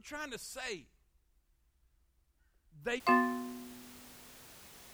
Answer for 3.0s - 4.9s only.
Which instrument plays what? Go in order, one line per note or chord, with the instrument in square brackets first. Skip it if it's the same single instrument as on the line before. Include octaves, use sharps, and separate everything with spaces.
[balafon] B3 F#4 F5 [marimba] C6 A6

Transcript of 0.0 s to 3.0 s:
trying to say? They